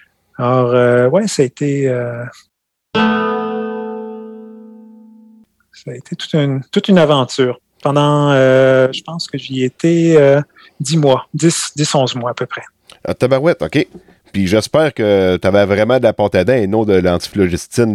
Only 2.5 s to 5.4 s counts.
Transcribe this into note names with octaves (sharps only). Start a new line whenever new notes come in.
A3 B3